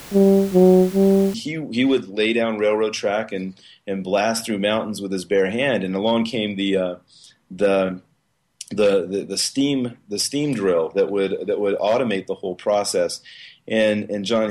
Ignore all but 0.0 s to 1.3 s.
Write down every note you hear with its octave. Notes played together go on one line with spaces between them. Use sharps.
G3
F#3
G3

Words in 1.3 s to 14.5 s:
he he would lay down railroad track and and blast through mountains with his bare hand. And along came the uh, the the, the, the steam the steam drill that would that would automate the whole process and and John